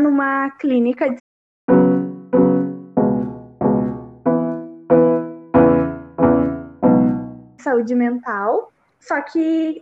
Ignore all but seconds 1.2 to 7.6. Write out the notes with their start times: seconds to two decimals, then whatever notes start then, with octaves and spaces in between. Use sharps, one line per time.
1.68 C#3 F#3 B3
2.33 C#3 F#3 B3
2.97 C#2 B2 G#3
3.61 C#2 B2 G#3
4.26 E3 B3 E4
4.90 E3 B3 E4
5.54 E2 C#3 E3
6.18 E2 C#3 E3
6.83 C#2 B2 F#3 B3 D#4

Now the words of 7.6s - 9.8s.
saúde mental, só que